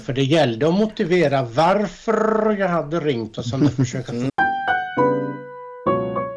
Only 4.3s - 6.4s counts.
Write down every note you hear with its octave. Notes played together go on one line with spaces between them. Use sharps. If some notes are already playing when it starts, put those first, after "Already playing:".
G5 G6
F#5 F#6
C#3 G3 B3 D4 B4 B5
C#2 B2 F#3 C#5 C#6
C#5 C#6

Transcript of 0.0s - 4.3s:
För det gällde att motivera varför jag hade ringt och sen försöka mm.